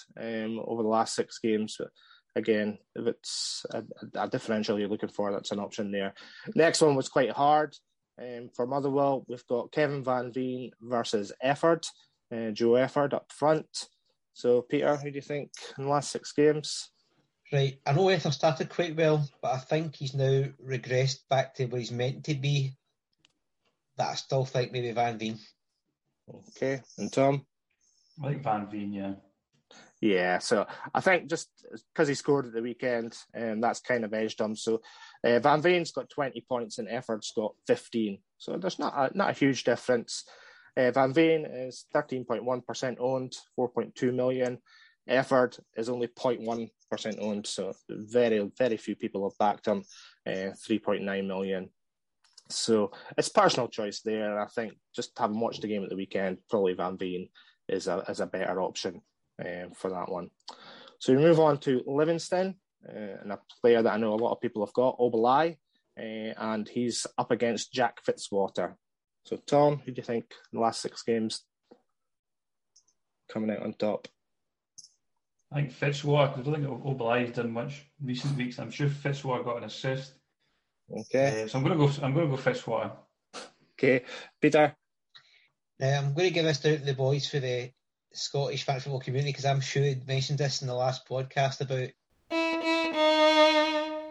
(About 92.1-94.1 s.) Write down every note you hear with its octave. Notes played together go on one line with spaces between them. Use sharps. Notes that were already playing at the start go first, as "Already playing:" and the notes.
E4
E4
D#4